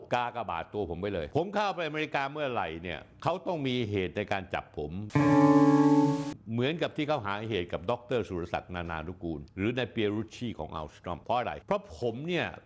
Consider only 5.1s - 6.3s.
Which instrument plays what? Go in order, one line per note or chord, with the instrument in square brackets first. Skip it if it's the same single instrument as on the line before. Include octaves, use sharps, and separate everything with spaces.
[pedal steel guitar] D3 C#4